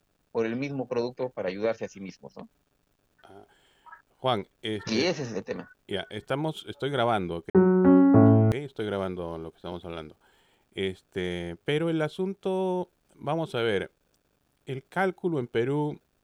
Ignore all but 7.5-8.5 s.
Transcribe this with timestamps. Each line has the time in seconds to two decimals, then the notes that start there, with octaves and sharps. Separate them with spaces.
7.55 F#3
7.85 C#4
8.14 A2